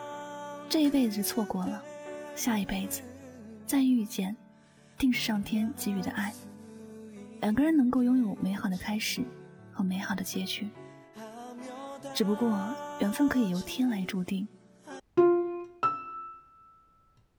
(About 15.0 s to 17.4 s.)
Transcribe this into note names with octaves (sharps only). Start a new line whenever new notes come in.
F4
E6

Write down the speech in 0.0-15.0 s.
这一辈子错过了，下一辈子再遇见，定是上天给予的爱。两个人能够拥有美好的开始。和美好的结局，只不过缘分可以由天来注定，